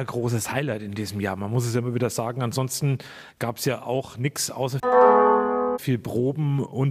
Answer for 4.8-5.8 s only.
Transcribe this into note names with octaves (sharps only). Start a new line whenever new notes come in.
B3
A3
G#3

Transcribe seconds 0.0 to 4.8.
großes Highlight in diesem Jahr. Man muss es ja immer wieder sagen. Ansonsten gab es ja auch nichts außer